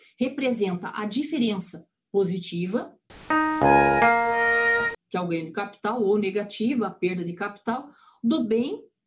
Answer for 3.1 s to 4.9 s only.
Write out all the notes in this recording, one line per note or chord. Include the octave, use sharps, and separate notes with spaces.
D#4
C#2 A#4 G#5
A#3
A#4 D#5